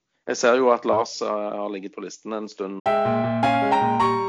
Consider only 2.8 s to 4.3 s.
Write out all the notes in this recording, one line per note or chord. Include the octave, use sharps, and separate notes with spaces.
G#3 E5 G5
A#2
A#2
C#4 F5 G#5
G#3
G5 A#5
A#2
G3 A#5 C#6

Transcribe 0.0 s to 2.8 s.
Jeg ser jo at Lars har ligget på listen en stund.